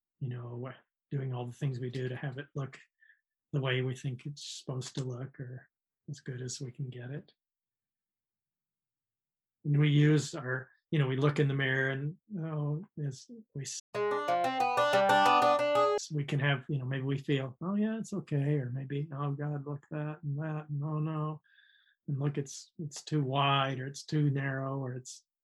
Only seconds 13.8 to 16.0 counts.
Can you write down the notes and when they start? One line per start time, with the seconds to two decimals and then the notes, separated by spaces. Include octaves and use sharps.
13.95 G#3
14.11 D4
14.28 F3
14.44 C4
14.60 B3
14.77 D4
14.93 G3
15.09 D4
15.26 B3
15.42 D4
15.59 D4
15.75 G#4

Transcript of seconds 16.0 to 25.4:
we can have you know maybe we feel oh yeah it's okay or maybe oh god look that and that and oh no and look it's it's too wide or it's too narrow or it's